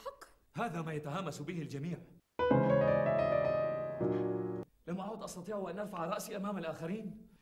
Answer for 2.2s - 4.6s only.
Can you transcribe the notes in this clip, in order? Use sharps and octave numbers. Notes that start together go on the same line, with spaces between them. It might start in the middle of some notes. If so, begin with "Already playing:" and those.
B4
C#3 E3 G#3 C#4 C5
C#5
D#5
D5
E5
D#5
D5
D#5
A#2 F#3 A#3 D4